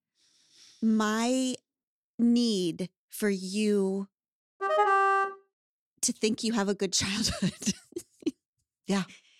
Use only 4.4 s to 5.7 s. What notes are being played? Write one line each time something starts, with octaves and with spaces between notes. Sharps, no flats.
G4
D#5
G#4
G4